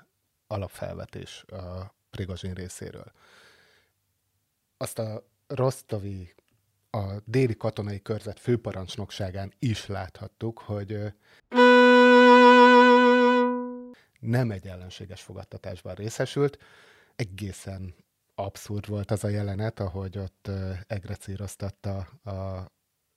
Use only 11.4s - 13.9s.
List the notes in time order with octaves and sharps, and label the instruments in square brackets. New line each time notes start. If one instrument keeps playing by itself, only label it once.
[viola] B3 B4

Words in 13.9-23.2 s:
nem egy ellenséges fogadtatásban részesült. Egészen abszurd volt az a jelenet, ahogy ott egrecíroztatta a